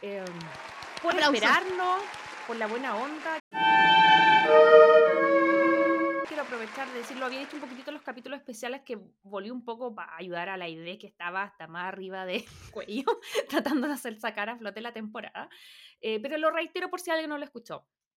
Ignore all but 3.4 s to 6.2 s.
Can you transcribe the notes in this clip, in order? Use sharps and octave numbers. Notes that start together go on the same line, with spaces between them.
G5 A5
A#4 D#5
E4 C#5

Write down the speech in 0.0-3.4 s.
eh, por Aplausos. esperarnos, por la buena onda.